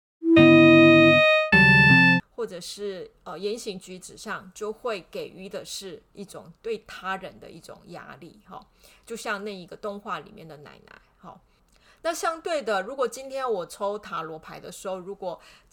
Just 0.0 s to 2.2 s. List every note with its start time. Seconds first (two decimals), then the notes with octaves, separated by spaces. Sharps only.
0.23 E4
0.37 G#1 D3 B3 D#5
1.53 D#2 C#3 F#3 G3 A5
1.89 C3 F3 C4